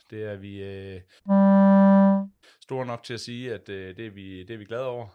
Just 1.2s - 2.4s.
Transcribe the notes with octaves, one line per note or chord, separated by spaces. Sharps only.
G3